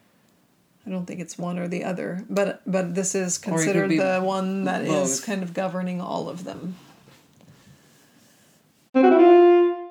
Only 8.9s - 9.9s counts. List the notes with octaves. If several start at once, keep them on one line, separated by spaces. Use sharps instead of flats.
C4
F#4
E4
F4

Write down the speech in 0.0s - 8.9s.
I don't think it's one or the other, but but this is considered the one that is both. kind of governing all of them.